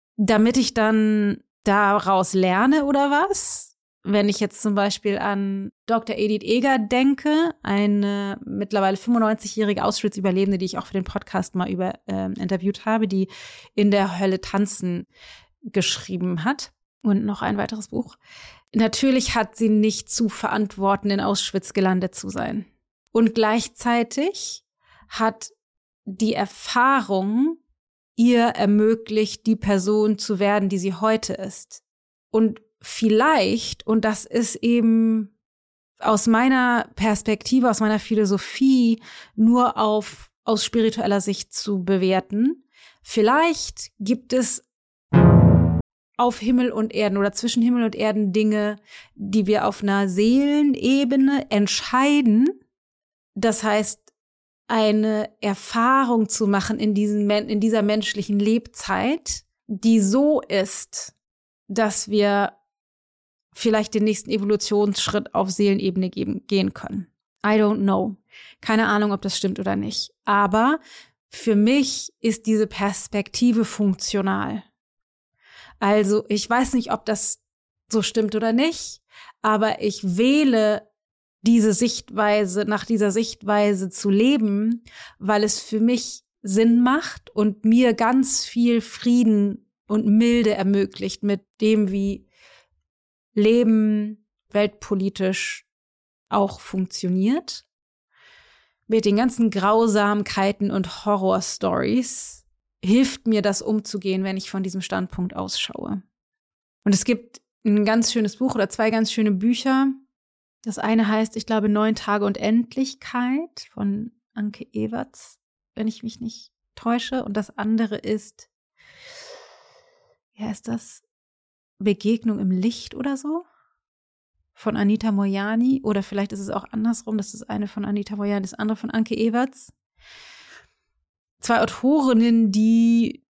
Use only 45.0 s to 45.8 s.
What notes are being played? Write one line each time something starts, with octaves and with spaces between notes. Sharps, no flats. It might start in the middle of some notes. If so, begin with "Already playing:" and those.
E2 A2 C#3 F3 G#3